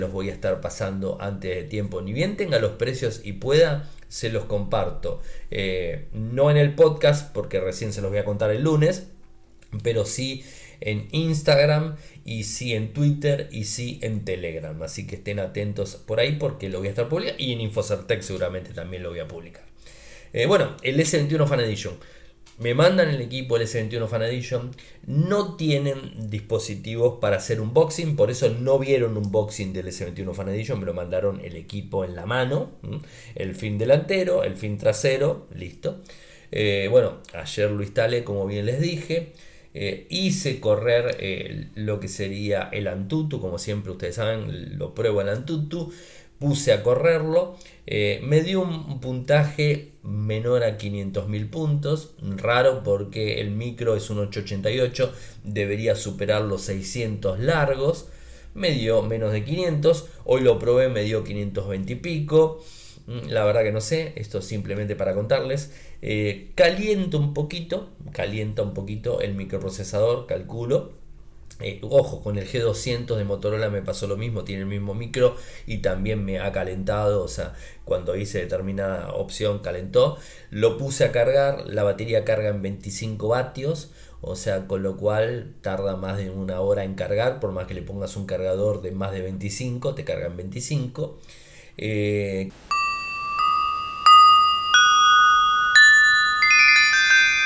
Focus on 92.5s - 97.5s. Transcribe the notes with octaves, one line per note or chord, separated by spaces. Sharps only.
D6
D#6
D#6
F#6
A6
C7
D#7
D7
C7
A6
G6
G6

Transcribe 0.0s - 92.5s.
los voy a estar pasando antes de tiempo. Ni bien tenga los precios y pueda, se los comparto. Eh, no en el podcast, porque recién se los voy a contar el lunes, pero sí en Instagram y sí en Twitter y sí en Telegram. Así que estén atentos por ahí porque lo voy a estar publicando y en Infocertec seguramente también lo voy a publicar. Eh, bueno, el S21 Fan Edition. Me mandan el equipo el S21 Fan Edition. No tienen dispositivos para hacer unboxing, por eso no vieron un unboxing del S21 Fan Edition. Me lo mandaron el equipo en la mano. El fin delantero, el fin trasero, listo. Eh, bueno, ayer lo instalé como bien les dije. Eh, hice correr eh, lo que sería el Antutu, como siempre ustedes saben, lo pruebo el Antutu, puse a correrlo, eh, me dio un puntaje menor a 500.000 puntos, raro porque el micro es un 888, debería superar los 600 largos, me dio menos de 500, hoy lo probé, me dio 520 y pico. Mm, la verdad que no sé, esto simplemente para contarles. Eh, calienta un poquito, calienta un poquito el microprocesador, calculo. Eh, ojo, con el G200 de Motorola me pasó lo mismo, tiene el mismo micro y también me ha calentado, o sea, cuando hice determinada opción calentó. Lo puse a cargar, la batería carga en 25 vatios, o sea, con lo cual tarda más de una hora en cargar, por más que le pongas un cargador de más de 25, te carga en 25. Eh,